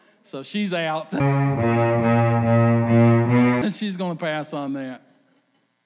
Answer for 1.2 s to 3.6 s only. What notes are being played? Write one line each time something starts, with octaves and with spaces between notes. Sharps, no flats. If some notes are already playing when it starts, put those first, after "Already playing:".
Already playing: C#3
A#2
A#2
A#2
A#2
B2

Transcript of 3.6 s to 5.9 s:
she's going to pass on that.